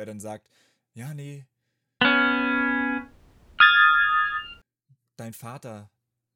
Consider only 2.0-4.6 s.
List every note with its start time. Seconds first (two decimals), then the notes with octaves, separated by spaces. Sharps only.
2.01 B3 C#4
3.60 D#6 F6 G#6 A6